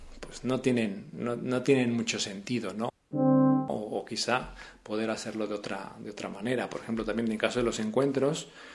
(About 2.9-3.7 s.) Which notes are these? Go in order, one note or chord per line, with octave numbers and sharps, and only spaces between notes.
D3 G3 C4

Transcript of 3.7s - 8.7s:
O, quizá poder hacerlo de otra, de otra manera. Por ejemplo, también en el caso de los encuentros,